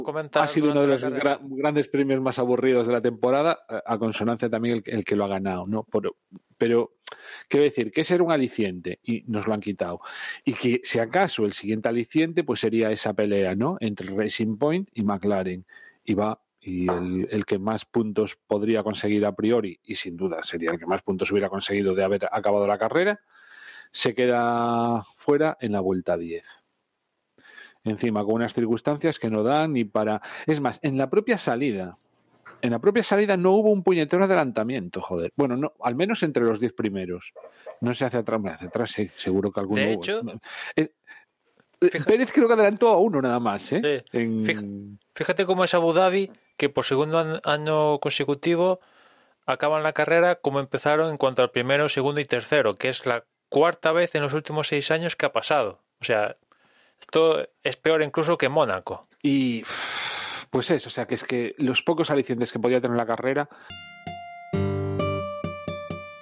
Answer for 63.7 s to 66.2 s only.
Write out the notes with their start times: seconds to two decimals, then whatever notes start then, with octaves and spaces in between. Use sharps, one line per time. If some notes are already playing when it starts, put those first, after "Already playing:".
Already playing: F5
64.07 F5
64.53 G2 D3 G3
64.99 D5
65.44 D5
65.68 D5
65.90 D5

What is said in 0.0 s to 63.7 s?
comentar Ha sido uno de los gra- grandes premios más aburridos de la temporada, eh, a consonancia también el, que- el que lo ha ganado, ¿no? Pero quiero decir que ese era un aliciente y nos lo han quitado. Y que si acaso el siguiente aliciente, pues sería esa pelea, ¿no? Entre Racing Point y McLaren. Y va, y el, el que más puntos podría conseguir a priori, y sin duda sería el que más puntos hubiera conseguido de haber acabado la carrera, se queda fuera en la vuelta 10 encima con unas circunstancias que no dan ni para... Es más, en la propia salida, en la propia salida no hubo un puñetero adelantamiento, joder. Bueno, no, al menos entre los diez primeros. No se hace atrás, hacia atrás sí, seguro que alguno De hubo. hecho, Eh, eh, fíjate- Pérez creo que adelantó a uno nada más, ¿eh? Sí, En- fija- Fíjate cómo es Abu Dhabi, que por segundo año consecutivo acaban la carrera como empezaron en cuanto al primero, segundo y tercero, que es la cuarta vez en los últimos seis años que ha pasado. O sea, esto es peor incluso que Mónaco. Y pues eso, o sea, que es que los pocos alicientes que podía tener la carrera